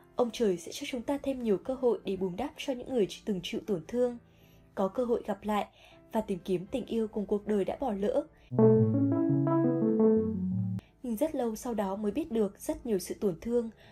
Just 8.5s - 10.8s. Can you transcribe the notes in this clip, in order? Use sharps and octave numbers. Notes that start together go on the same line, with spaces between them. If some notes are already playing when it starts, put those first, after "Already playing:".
Already playing: B2
A3
A2
C#4
E4
C#3
E4
B3
A3
A3
F#2
F#3
A2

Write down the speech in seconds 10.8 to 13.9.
nhưng rất lâu sau đó mới biết được rất nhiều sự tổn thương,